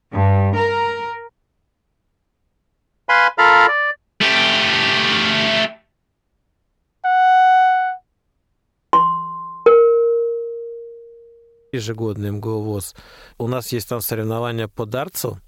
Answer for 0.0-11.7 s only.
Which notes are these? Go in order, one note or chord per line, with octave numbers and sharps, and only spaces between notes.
G2
A#4
B4 F5 G#5 B5 C6
F4 A4 A#4 F5 A#5 B5
D5
A3 G4
F#5
C6
A#4